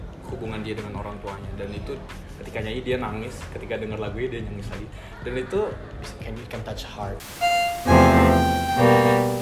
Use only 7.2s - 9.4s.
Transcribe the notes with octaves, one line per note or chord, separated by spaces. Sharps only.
F5
E2 C3 F3 A3 C4 G#5
G5
B2 G3 A#3